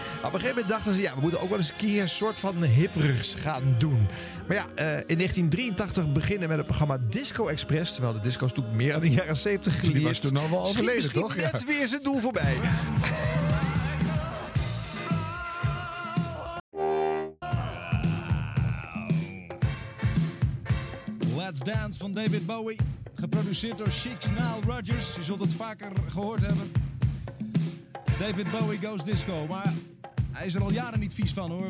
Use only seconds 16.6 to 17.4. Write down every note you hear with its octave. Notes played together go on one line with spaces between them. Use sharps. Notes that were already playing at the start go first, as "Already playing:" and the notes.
D#2 G4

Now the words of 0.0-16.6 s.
Op een gegeven moment dachten ze, ja, we moeten ook wel eens een keer een soort van hipperigs gaan doen. Maar ja, eh, in 1983 beginnen met het programma Disco Express. Terwijl de disco's toen meer aan de jaren 70 Die geleerd. was toen al wel overleden, toch? Ja. net weer zijn doel voorbij.